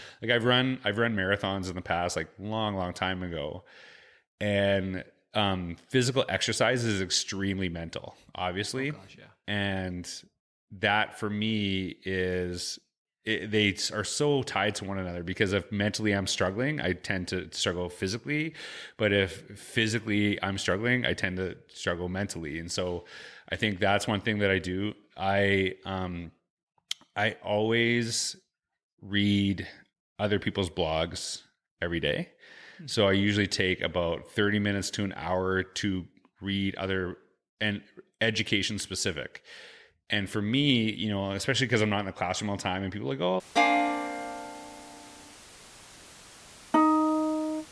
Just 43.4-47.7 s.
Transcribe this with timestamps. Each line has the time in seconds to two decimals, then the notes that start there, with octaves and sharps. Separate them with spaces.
43.56 A#3 C4 D4 F5 G#5
46.74 D#4